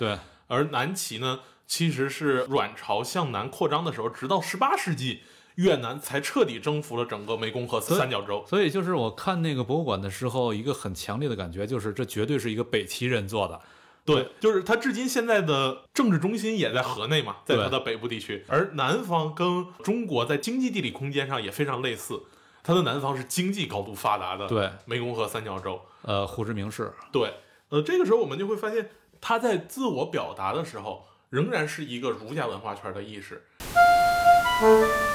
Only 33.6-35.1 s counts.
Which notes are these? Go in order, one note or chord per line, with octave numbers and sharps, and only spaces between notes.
F5
F5
B5
A3
D5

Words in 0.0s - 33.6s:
对，而南齐呢，其实是阮朝向南扩张的时候，直到十八世纪。越南才彻底征服了整个湄公河三角洲，所以就是我看那个博物馆的时候，一个很强烈的感觉就是这绝对是一个北齐人做的。对，就是他至今现在的政治中心也在河内嘛，在它的北部地区，而南方跟中国在经济地理空间上也非常类似，它的南方是经济高度发达的。对，湄公河三角洲，呃，胡志明市。对，呃，这个时候我们就会发现，他在自我表达的时候，仍然是一个儒家文化圈的意识。